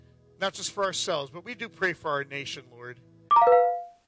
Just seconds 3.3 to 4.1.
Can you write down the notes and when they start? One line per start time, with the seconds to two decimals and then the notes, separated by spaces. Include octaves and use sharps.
3.31 D6
3.36 A#5
3.42 F5
3.47 B4
3.52 F5